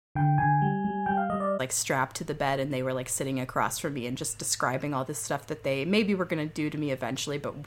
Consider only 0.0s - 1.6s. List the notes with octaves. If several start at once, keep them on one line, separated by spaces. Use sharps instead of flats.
D3 G5
D3 G#5
G3
G3
G3 G5
F5
G3 D#5
D5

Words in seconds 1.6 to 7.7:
like strapped to the bed and they were like sitting across from me and just describing all this stuff that they maybe were going to do to me eventually but